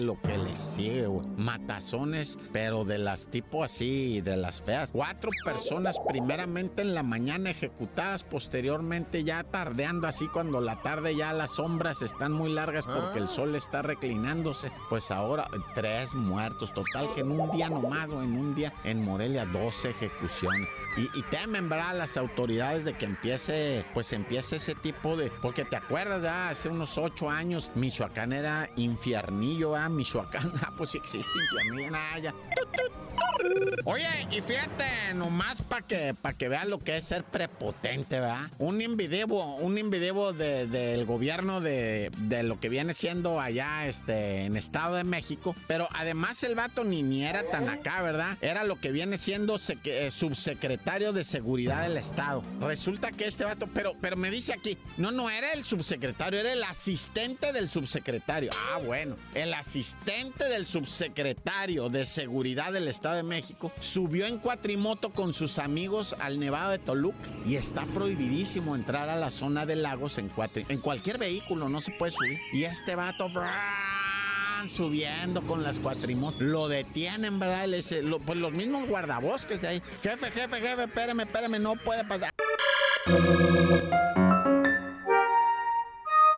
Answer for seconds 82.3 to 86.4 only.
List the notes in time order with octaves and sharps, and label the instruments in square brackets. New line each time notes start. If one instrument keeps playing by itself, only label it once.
[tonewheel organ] A4 D5
C#5 D5 B5 C6 F6 G#6
F2 E3 F3 C#5 D#6
[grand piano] F5
F#2
E6
C#4
A6
[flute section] G4 A#4 G5
A#5
D#5 D#6